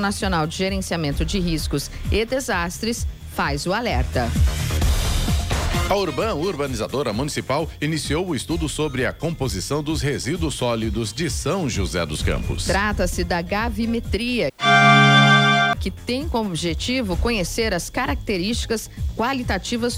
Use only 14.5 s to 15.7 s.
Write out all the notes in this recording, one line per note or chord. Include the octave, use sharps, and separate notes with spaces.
C#3 G#3 F5 G5 D6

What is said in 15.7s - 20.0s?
que tem como objetivo conhecer as características qualitativas